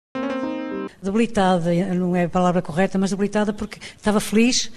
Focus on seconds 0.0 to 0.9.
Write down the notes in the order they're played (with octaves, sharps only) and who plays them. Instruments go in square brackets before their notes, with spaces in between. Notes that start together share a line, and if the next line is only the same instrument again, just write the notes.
[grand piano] A#3 [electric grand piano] C4
[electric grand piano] C#4
C4
[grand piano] D#4
G3